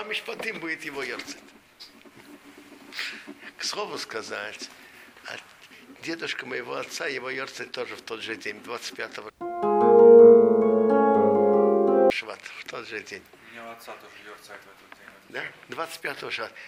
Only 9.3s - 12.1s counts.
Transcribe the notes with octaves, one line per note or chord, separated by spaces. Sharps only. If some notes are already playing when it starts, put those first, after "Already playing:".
F4
G#3
A#2
A#4
A2
C#5
C#4
G#2
F4
G4
C4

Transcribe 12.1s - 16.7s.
шаббата, в тот же день. У меня отца тоже Йорцет в этот день. Да? 25-го шаббата.